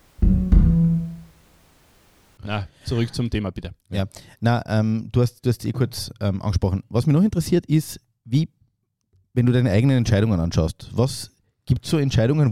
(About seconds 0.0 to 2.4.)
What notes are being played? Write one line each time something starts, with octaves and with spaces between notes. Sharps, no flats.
F#3
E3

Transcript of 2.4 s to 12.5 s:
Na, zurück zum Thema bitte. Ja, na, ähm, du hast, du hast eh kurz ähm, angesprochen. Was mich noch interessiert ist, wie wenn du deine eigenen Entscheidungen anschaust, was gibt es so Entscheidungen,